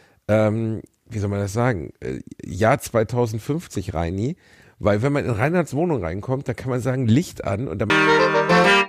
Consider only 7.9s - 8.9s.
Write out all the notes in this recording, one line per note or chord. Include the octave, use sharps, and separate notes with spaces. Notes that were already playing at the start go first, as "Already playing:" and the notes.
Already playing: D#3 G3
A#4
A4 C5
A#4 D5
F3 A3 A4 C5
G3 A#3